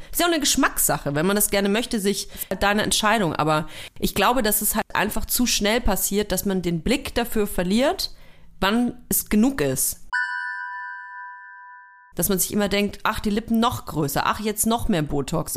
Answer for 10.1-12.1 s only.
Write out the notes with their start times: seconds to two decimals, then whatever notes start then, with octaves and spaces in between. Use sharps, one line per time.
10.13 B5 F#6 G6 A6